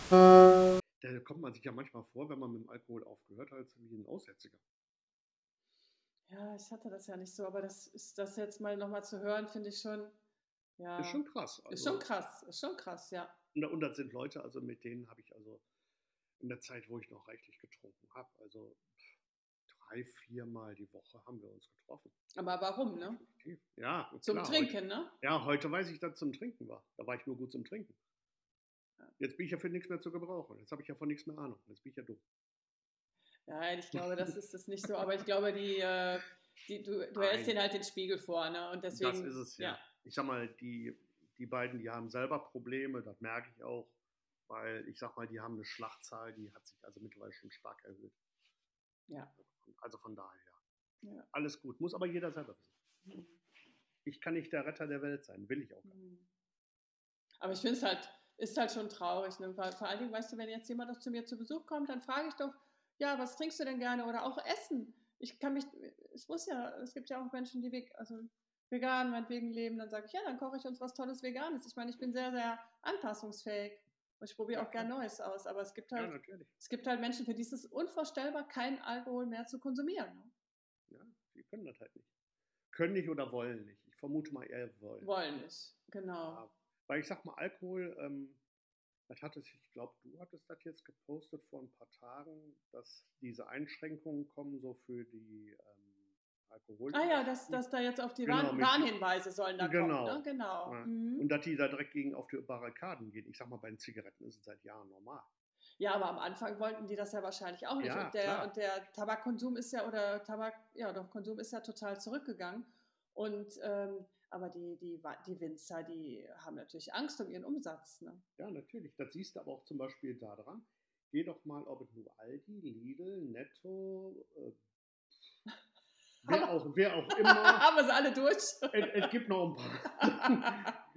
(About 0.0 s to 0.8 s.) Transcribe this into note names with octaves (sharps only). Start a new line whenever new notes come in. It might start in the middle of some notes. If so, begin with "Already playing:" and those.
F#3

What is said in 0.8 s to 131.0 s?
da kommt man sich ja manchmal vor, wenn man mit dem Alkohol aufgehört hat, wie ein Aussätziger. Ja, ich hatte das ja nicht so, aber das ist das jetzt mal nochmal zu hören, finde ich schon. Ja, Ist schon krass. ist also- schon krass, ist schon krass, ja. Und, und das sind Leute, also mit denen habe ich also in der Zeit, wo ich noch reichlich getrunken habe, also drei, viermal die Woche haben wir uns getroffen. Aber warum, ne? Ja, Zum klar, Trinken, ne? Heute, ja, heute weiß ich, dass zum Trinken war. Da war ich nur gut zum Trinken. Ja. Jetzt bin ich ja für nichts mehr zu gebrauchen. Jetzt habe ich ja von nichts mehr Ahnung. Jetzt bin ich ja dumm. Nein, ich glaube, das ist es nicht so, aber ich glaube, die, äh, die du, du hältst denen halt den Spiegel vor, ne? Und deswegen. das ist es ja. Ich sag mal, die, die beiden, die haben selber Probleme, das merke ich auch, weil ich sag mal, die haben eine Schlachtzahl, die hat sich also mittlerweile schon stark erhöht. Ja. Also von daher. Ja. Alles gut. Muss aber jeder selber wissen. Ich kann nicht der Retter der Welt sein, will ich auch. gar nicht. Mhm. Aber ich finde es halt, ist halt schon traurig. Ne? Vor allen Dingen, weißt du, wenn jetzt jemand noch zu mir zu Besuch kommt, dann frage ich doch, ja, was trinkst du denn gerne? Oder auch Essen. Ich kann mich, es muss ja, es gibt ja auch Menschen, die weg, also vegan meinetwegen leben, dann sage ich, ja, dann koche ich uns was Tolles Veganes. Ich meine, ich bin sehr, sehr anpassungsfähig. Und ich probiere Ja, auch gern. Neues aus. Aber es gibt Ja, halt, natürlich. es gibt halt Menschen, für die ist es unvorstellbar, keinen Alkohol mehr zu konsumieren. Ne? Ja, die können das halt nicht. Können nicht oder wollen nicht. Ich vermute mal eher wollen. Wollen nicht. Genau. Ja, weil ich sag mal, Alkohol, ähm, das hattest, ich glaube, du hattest das jetzt gepostet vor ein paar Tagen, dass diese Einschränkungen kommen so für die ähm, Alkohol. Ah ja, dass, dass da jetzt auf die Genau, Warn Warnhinweise sollen da Genau. kommen. Ne? Genau. Ja. Mhm. Und dass die da direkt gegen auf die Barrikaden gehen. Ich sag mal, bei den Zigaretten ist es seit Jahren normal. Ja, aber am Anfang wollten die das ja wahrscheinlich auch nicht. Ja, und, der, und der Tabakkonsum ist ja, oder Tabak, ja, doch, Konsum ist ja total zurückgegangen. Und ähm, aber die, die, die Winzer, die haben natürlich Angst um ihren Umsatz. Ne? Ja, natürlich. Das siehst du aber auch zum Beispiel daran. Geh doch mal, ob es nur Aldi, Lidl, Netto, äh, wer, auch, wer auch immer. haben wir sie alle durch? es, es gibt noch ein paar.